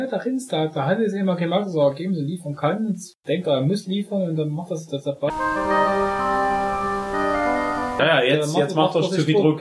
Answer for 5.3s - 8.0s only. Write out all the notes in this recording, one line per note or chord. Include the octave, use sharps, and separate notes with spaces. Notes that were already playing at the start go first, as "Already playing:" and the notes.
Already playing: D#4
C5
G3 D5
D#5
G3 D5
C4
G3
G3
D4 D#5
F5
B3
D#5
B3 D5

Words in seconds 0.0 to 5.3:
Ja, der Rins, da, da hat es immer gemacht, dass er Ergebnisse liefern kann. Denkt er, er muss liefern und dann macht das das dabei.